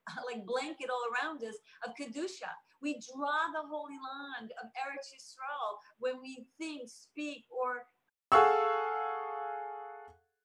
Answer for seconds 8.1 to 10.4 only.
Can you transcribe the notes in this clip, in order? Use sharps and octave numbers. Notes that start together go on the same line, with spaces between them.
G#4 A4 F5 F#5 C#6 E6